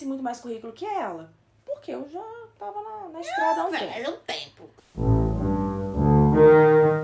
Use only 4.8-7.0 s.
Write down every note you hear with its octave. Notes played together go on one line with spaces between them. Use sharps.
A1
G2
D2
D#3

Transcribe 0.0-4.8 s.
e muito mais currículo que ela. Porque eu já tava na, na estrada há um tempo. Velho, um tempo.